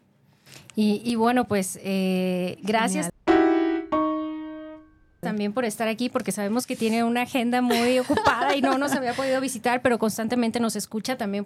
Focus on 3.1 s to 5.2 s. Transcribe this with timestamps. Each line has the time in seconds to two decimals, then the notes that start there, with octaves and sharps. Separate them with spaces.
3.27 D#4 E4 F#4 G4
3.92 D#4 C#6